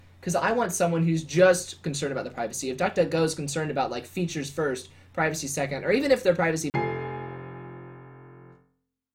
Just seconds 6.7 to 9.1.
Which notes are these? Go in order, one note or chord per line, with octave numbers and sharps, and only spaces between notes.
F1 F3 A3 G#5 C7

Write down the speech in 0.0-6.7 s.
Because I want someone who's just concerned about the privacy. If DuckDuckGo is concerned about like features first, privacy second, or even if they're privacy